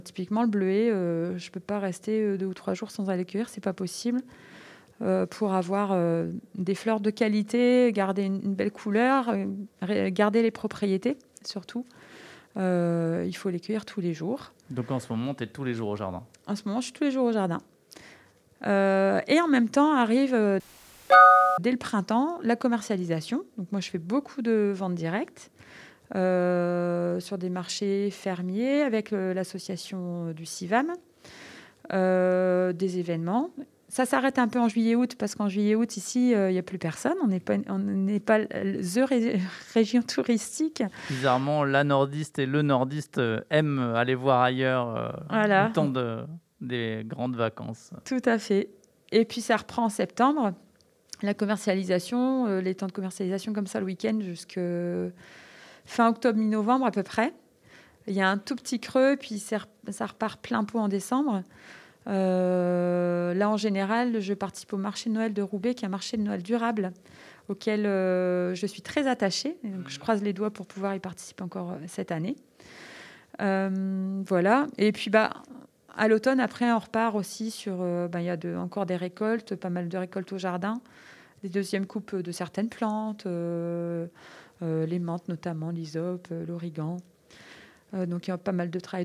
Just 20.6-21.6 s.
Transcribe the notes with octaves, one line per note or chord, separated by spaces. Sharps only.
C#5 F#5 D#6 F#6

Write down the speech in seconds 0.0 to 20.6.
typiquement, le bleuet, euh, je ne peux pas rester euh, deux ou trois jours sans aller cueillir, c'est pas possible. pour avoir des fleurs de qualité, garder une, belle couleur, garder les propriétés surtout. Il faut les cueillir tous les jours. Donc en ce moment, tu es tous les jours au jardin En ce moment, je suis tous les jours au jardin. et en même temps arrive